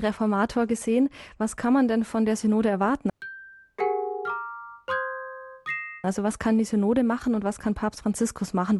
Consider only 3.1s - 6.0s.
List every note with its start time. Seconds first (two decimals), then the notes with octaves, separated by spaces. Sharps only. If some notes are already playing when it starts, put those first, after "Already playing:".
3.22 G6
3.79 G4 G#4 A#4 F#5 G#5
4.25 A#5 D6 F6
4.88 C5 C6 D#6 G6 G#6
5.66 D#6 A#6 C7 E7